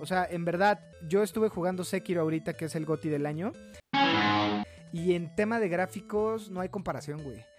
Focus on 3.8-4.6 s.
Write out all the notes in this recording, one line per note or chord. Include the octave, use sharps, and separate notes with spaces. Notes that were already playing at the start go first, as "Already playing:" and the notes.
C#4
E3
G#2